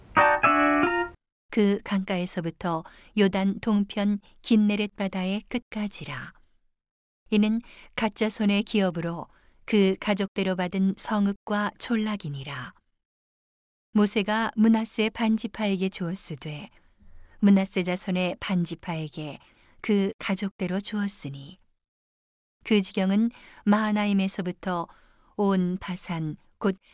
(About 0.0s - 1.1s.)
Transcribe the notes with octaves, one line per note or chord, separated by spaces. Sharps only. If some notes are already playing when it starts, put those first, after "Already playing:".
D#4 F#4 D5 G5 A5
D4 F#4 D5 E5 G#5
F4 A#5